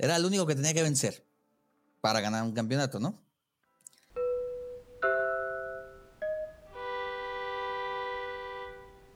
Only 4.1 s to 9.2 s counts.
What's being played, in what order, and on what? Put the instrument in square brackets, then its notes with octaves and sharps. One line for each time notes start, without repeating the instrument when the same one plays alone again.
[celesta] B4
G4 C5 E5 E6 F#6
D#5
[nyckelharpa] G4 B4